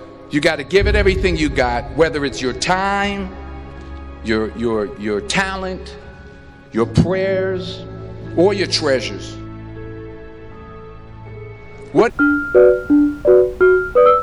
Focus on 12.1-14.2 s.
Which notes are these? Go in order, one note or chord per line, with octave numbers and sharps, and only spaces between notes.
D4 F6
F#4 B4 D5
D4
F#4 B4 D5
F#4 F6
B4 D5 D#6
E6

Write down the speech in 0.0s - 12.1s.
You got to give it everything you got, whether it's your time, your, your, your talent, your prayers, or your treasures. What